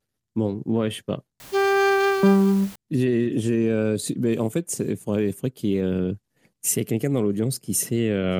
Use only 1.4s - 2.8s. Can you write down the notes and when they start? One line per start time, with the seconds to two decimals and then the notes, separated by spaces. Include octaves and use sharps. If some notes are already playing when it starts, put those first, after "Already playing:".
1.52 G4
2.23 G3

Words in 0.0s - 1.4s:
Bon, ouais, je sais pas.